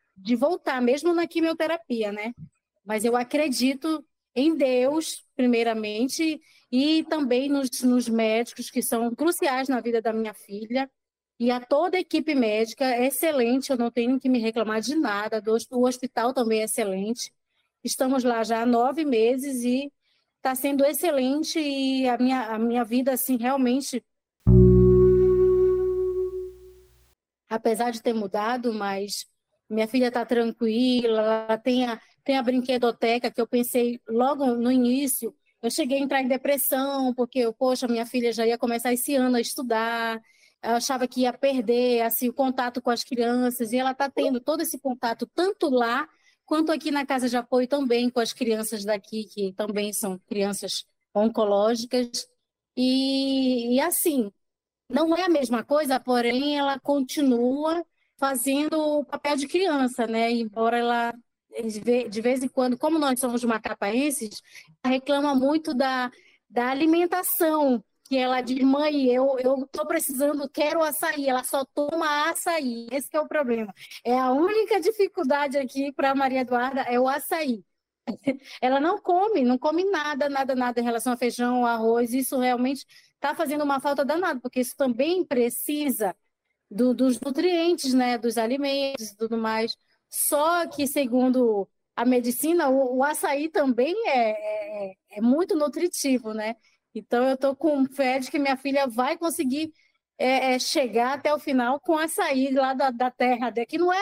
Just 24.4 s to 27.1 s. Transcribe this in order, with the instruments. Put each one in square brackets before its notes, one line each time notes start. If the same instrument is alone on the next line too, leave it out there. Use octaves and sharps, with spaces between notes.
[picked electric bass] B1 [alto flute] F#4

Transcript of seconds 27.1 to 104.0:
apesar de ter mudado, mas minha filha está tranquila, ela tem a, tem a brinquedoteca que eu pensei logo no início, eu cheguei a entrar em depressão, porque, poxa, minha filha já ia começar esse ano a estudar, eu achava que ia perder assim, o contato com as crianças, e ela está tendo todo esse contato, tanto lá, quanto aqui na casa de apoio também com as crianças daqui, que também são crianças oncológicas. E, e assim, não é a mesma coisa, porém ela continua fazendo o papel de criança, né? Embora ela de vez em quando, como nós somos macapaenses, reclama muito da, da alimentação, que ela diz, mãe, eu, eu tô precisando, quero açaí, ela só toma açaí, esse é o problema. É a única dificuldade aqui para Maria Eduarda, é o açaí. ela não come, não come nada, nada, nada em relação a feijão, arroz. Isso realmente está fazendo uma falta danada, porque isso também precisa do, dos nutrientes, né, dos alimentos e tudo mais. Só que, segundo a medicina, o, o açaí também é, é, é, muito nutritivo, né? Então, eu estou com fé de que minha filha vai conseguir é, é, chegar até o final com açaí lá da, da terra, que não é